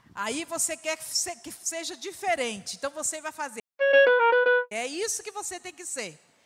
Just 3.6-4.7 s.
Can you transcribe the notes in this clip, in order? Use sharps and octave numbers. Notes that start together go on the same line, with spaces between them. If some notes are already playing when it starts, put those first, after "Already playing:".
C#5
C#5
B4
A#4
B4
B4